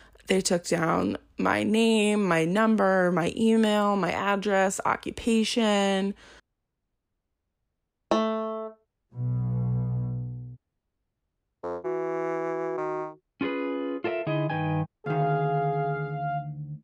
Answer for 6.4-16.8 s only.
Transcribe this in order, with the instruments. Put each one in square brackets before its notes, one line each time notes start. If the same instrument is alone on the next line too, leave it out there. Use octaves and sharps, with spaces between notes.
[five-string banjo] A3
[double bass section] B1 B2
[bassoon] F2
[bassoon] E3 [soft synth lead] F#4
[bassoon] D#3
[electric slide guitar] C#4 F4 F#4 G#4 B4
F4 A4 A#4 D#5 E5
D3 D#4 E4 G#4 D#5
G2 D#3 D#4 B4 G5 G#5
[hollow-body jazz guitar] D2 D#3 [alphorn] G#4 [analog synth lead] F5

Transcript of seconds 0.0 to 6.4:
They took down my name, my number, my email, my address, occupation,